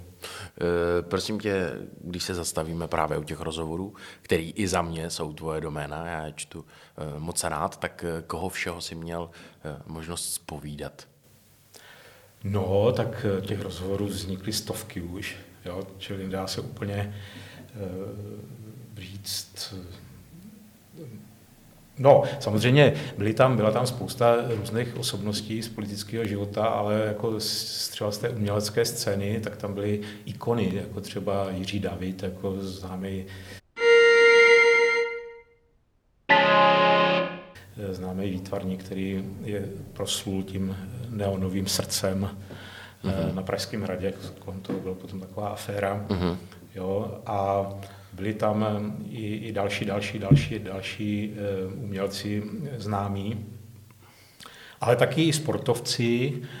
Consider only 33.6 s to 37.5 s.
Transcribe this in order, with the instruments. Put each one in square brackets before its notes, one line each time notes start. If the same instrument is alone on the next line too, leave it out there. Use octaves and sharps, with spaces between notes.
[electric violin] A#4 C7
[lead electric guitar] F3 C#4 [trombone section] G#3 [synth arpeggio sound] A5 A6 B6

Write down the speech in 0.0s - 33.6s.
E, prosím tě, když se zastavíme právě u těch rozhovorů, který i za mě jsou tvoje doména, já je čtu e, moc rád, tak e, koho všeho si měl e, možnost spovídat? No, tak eh, těch rozhovorů vznikly stovky už, jo, čili dá se úplně uh, říct, uh, No, samozřejmě byly tam, byla tam spousta různých osobností z politického života, ale jako z, třeba z té umělecké scény, tak tam byly ikony, jako třeba Jiří David, jako známý,